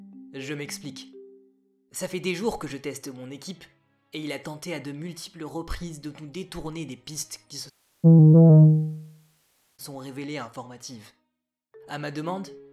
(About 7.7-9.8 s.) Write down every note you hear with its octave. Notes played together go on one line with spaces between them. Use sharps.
E3
D#3
E3
D#3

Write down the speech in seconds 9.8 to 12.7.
sont révélées informatives. À ma demande,